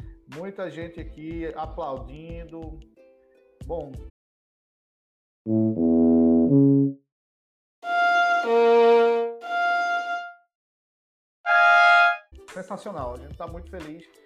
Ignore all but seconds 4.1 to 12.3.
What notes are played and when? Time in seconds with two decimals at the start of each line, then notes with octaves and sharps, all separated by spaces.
5.47 A2
5.76 E2
6.49 C#3
7.87 F5
8.46 A#3
9.46 F5
11.47 D#5 F5 G#5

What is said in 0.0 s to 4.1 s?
Muita gente aqui aplaudindo. Bom,